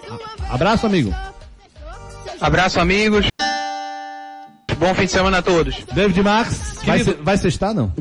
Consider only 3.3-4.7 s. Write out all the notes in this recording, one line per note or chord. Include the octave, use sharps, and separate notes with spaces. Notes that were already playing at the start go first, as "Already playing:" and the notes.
D4 D5 G5